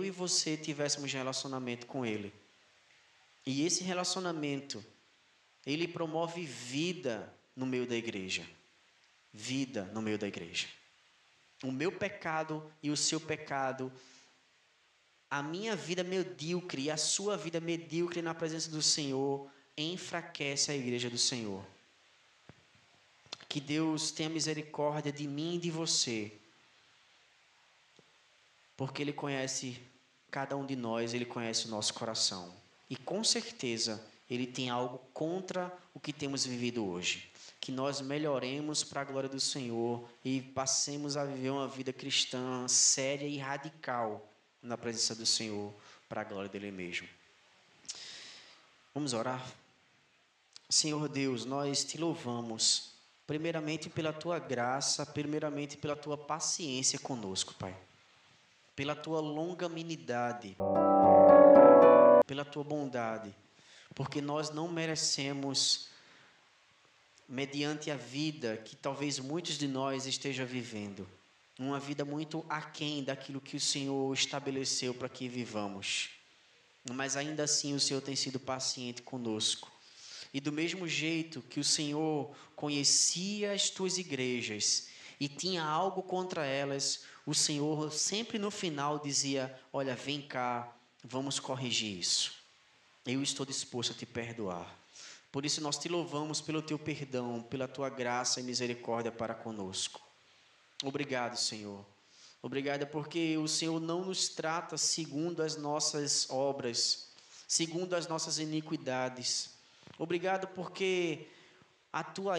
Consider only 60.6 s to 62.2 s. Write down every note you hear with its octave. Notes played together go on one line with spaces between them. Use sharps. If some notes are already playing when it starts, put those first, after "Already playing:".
Already playing: G2 F#3
E4 G4
G2 D3 F#3
C#4
B2 F#3 C#4 E4
B4 D5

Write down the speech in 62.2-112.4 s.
pela tua bondade, porque nós não merecemos, mediante a vida que talvez muitos de nós estejam vivendo, uma vida muito aquém daquilo que o Senhor estabeleceu para que vivamos. Mas ainda assim o Senhor tem sido paciente conosco. E do mesmo jeito que o Senhor conhecia as tuas igrejas e tinha algo contra elas, o Senhor sempre no final dizia: Olha, vem cá, vamos corrigir isso. Eu estou disposto a te perdoar. Por isso nós te louvamos pelo teu perdão, pela tua graça e misericórdia para conosco. Obrigado, Senhor. Obrigado porque o Senhor não nos trata segundo as nossas obras, segundo as nossas iniquidades. Obrigado porque a tua